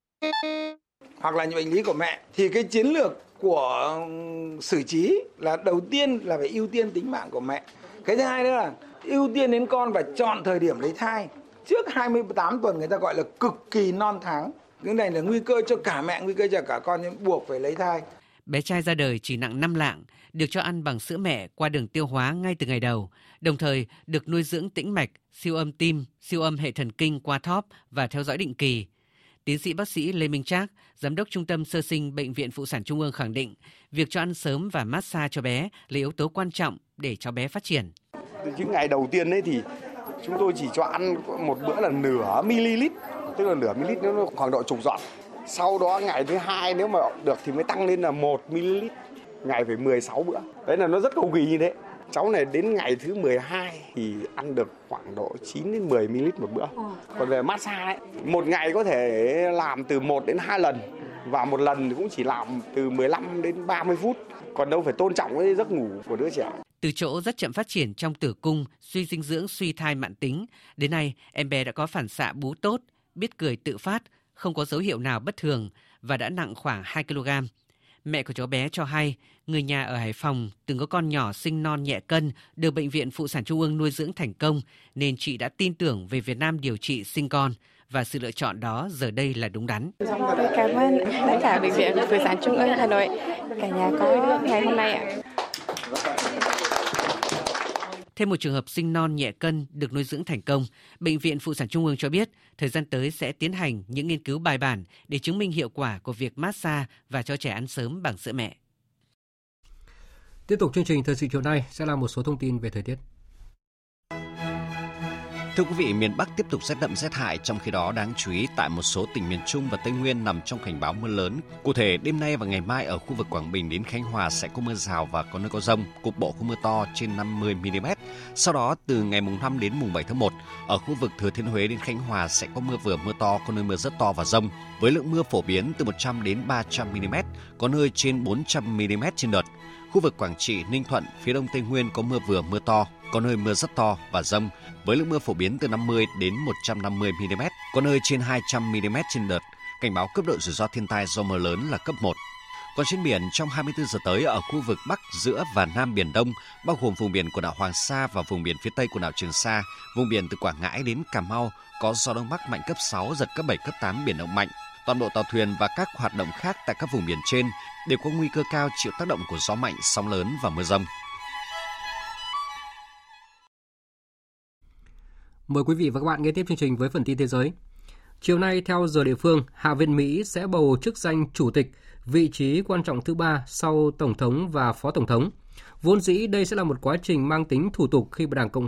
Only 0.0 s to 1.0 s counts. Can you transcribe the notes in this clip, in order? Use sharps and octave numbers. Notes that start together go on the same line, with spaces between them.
D#4
A5
D#4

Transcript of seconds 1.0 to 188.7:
hoặc là những bệnh lý của mẹ thì cái chiến lược của xử trí là đầu tiên là phải ưu tiên tính mạng của mẹ. Cái thứ hai nữa là ưu tiên đến con và chọn thời điểm lấy thai. Trước 28 tuần người ta gọi là cực kỳ non tháng. Cái này là nguy cơ cho cả mẹ, nguy cơ cho cả con nên buộc phải lấy thai. Bé trai ra đời chỉ nặng 5 lạng, được cho ăn bằng sữa mẹ qua đường tiêu hóa ngay từ ngày đầu, đồng thời được nuôi dưỡng tĩnh mạch, siêu âm tim, siêu âm hệ thần kinh qua thóp và theo dõi định kỳ. Tiến sĩ bác sĩ Lê Minh Trác, Giám đốc Trung tâm Sơ sinh Bệnh viện Phụ sản Trung ương khẳng định, việc cho ăn sớm và massage cho bé là yếu tố quan trọng để cháu bé phát triển. Những ngày đầu tiên ấy thì chúng tôi chỉ cho ăn một bữa là nửa ml, tức là nửa ml nó khoảng độ chục giọt sau đó ngày thứ hai nếu mà được thì mới tăng lên là 1 ml ngày phải 16 bữa đấy là nó rất cầu kỳ như thế cháu này đến ngày thứ 12 thì ăn được khoảng độ 9 đến 10 ml một bữa. Còn về massage ấy, một ngày có thể làm từ 1 đến 2 lần và một lần thì cũng chỉ làm từ 15 đến 30 phút. Còn đâu phải tôn trọng cái giấc ngủ của đứa trẻ. Từ chỗ rất chậm phát triển trong tử cung, suy dinh dưỡng, suy thai mãn tính, đến nay em bé đã có phản xạ bú tốt, biết cười tự phát, không có dấu hiệu nào bất thường và đã nặng khoảng 2 kg. Mẹ của cháu bé cho hay, người nhà ở Hải Phòng từng có con nhỏ sinh non nhẹ cân được Bệnh viện Phụ sản Trung ương nuôi dưỡng thành công, nên chị đã tin tưởng về Việt Nam điều trị sinh con và sự lựa chọn đó giờ đây là đúng đắn. Tôi cảm ơn tất cả Bệnh viện Phụ sản Trung ương Hà Nội, cả nhà có ngày hôm nay ạ. Thêm một trường hợp sinh non nhẹ cân được nuôi dưỡng thành công, Bệnh viện Phụ sản Trung ương cho biết thời gian tới sẽ tiến hành những nghiên cứu bài bản để chứng minh hiệu quả của việc massage và cho trẻ ăn sớm bằng sữa mẹ. Tiếp tục chương trình thời sự chiều nay sẽ là một số thông tin về thời tiết. Thưa quý vị, miền Bắc tiếp tục rét đậm rét hại, trong khi đó đáng chú ý tại một số tỉnh miền Trung và Tây Nguyên nằm trong cảnh báo mưa lớn. Cụ thể, đêm nay và ngày mai ở khu vực Quảng Bình đến Khánh Hòa sẽ có mưa rào và có nơi có rông, cục bộ có mưa to trên 50 mm. Sau đó từ ngày mùng 5 đến mùng 7 tháng 1, ở khu vực Thừa Thiên Huế đến Khánh Hòa sẽ có mưa vừa mưa to, có nơi mưa rất to và rông, với lượng mưa phổ biến từ 100 đến 300 mm, có nơi trên 400 mm trên đợt. Khu vực Quảng Trị, Ninh Thuận, phía đông Tây Nguyên có mưa vừa mưa to, có nơi mưa rất to và rông, với lượng mưa phổ biến từ 50 đến 150 mm, có nơi trên 200 mm trên đợt. Cảnh báo cấp độ rủi ro thiên tai do mưa lớn là cấp 1. Còn trên biển, trong 24 giờ tới ở khu vực Bắc, giữa và Nam Biển Đông, bao gồm vùng biển của đảo Hoàng Sa và vùng biển phía Tây của đảo Trường Sa, vùng biển từ Quảng Ngãi đến Cà Mau, có gió Đông Bắc mạnh cấp 6, giật cấp 7, cấp 8, biển động mạnh. Toàn bộ tàu thuyền và các hoạt động khác tại các vùng biển trên đều có nguy cơ cao chịu tác động của gió mạnh, sóng lớn và mưa rông. Mời quý vị và các bạn nghe tiếp chương trình với phần tin thế giới. Chiều nay, theo giờ địa phương, Hạ viện Mỹ sẽ bầu chức danh chủ tịch, vị trí quan trọng thứ ba sau Tổng thống và Phó Tổng thống. Vốn dĩ đây sẽ là một quá trình mang tính thủ tục khi Đảng Cộng